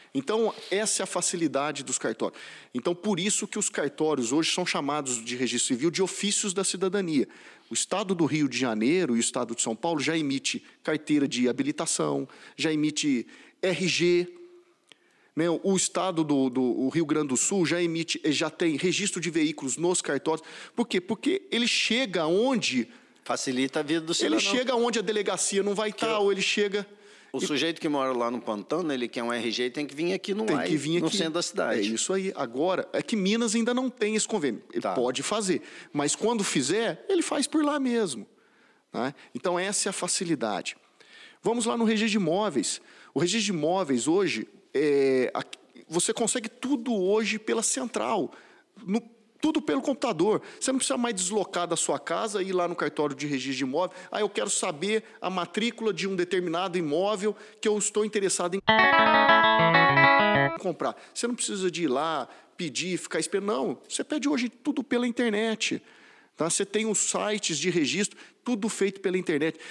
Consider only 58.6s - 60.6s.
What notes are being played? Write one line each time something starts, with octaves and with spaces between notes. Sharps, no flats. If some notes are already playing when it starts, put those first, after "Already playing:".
A3
C#4 F#4
E4
A3
D#4
C#4
A3 E4
A3
E3
C#4 F#4
C#3
E4
C#4
G#3
C#3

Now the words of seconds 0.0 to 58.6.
Então, essa é a facilidade dos cartórios. Então, por isso que os cartórios hoje são chamados de registro civil de ofícios da cidadania. O Estado do Rio de Janeiro e o Estado de São Paulo já emite carteira de habilitação, já emite RG, né, o estado do, do Rio Grande do Sul já emite, já tem registro de veículos nos cartórios. Por quê? Porque ele chega onde. Facilita a vida do cidadão. Ele chega onde a delegacia não vai estar, ou ele chega. O sujeito que mora lá no Pantano, ele quer um RG, tem que vir aqui no Tem AI, que vir aqui. no centro da cidade. É isso aí. Agora, é que Minas ainda não tem esse convênio. Ele Tá. pode fazer. Mas quando fizer, ele faz por lá mesmo. né? Então, essa é a facilidade. Vamos lá no registro de imóveis. O registro de imóveis hoje, é, você consegue tudo hoje pela central. No- tudo pelo computador. Você não precisa mais deslocar da sua casa e ir lá no cartório de registro de imóvel. Ah, eu quero saber a matrícula de um determinado imóvel que eu estou interessado em